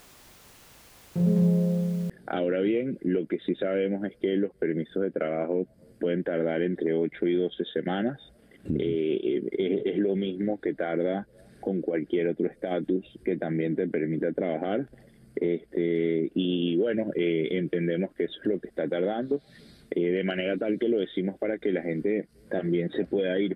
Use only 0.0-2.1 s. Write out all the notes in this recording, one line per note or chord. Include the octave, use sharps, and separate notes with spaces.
F3
G#3
F3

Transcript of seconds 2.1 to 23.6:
Ahora bien, lo que sí sabemos es que los permisos de trabajo pueden tardar entre 8 y 12 semanas. Eh, es, lo mismo que tarda con cualquier otro estatus que también te permita trabajar. Este, y bueno, eh, entendemos que eso es lo que está tardando. Eh, de manera tal que lo decimos para que la gente también se pueda ir